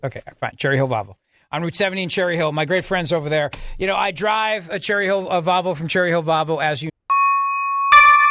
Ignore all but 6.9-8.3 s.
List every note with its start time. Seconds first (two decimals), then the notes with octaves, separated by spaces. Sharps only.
7.10 C#6
7.92 D6 A6 D7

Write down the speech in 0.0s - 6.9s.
Okay, fine. Cherry Hill Volvo. On Route 70 in Cherry Hill, my great friends over there. You know, I drive a Cherry Hill a Volvo from Cherry Hill Volvo, as you